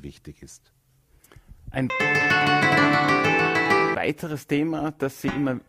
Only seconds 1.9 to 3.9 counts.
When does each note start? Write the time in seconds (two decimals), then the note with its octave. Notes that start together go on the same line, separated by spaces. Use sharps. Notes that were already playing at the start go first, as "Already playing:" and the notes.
Already playing: C5
2.00 D3 A4
2.15 A4
2.20 D3
2.30 F#4
2.41 D3
2.47 F#4
2.61 C4 E4
2.72 E4
2.77 A3 D4
2.93 F#4
3.04 C4 G4
3.24 E3 A4
3.39 F#4
3.45 A3
3.55 E4
3.65 E3 G4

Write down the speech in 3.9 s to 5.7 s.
weiteres Thema, das Sie immer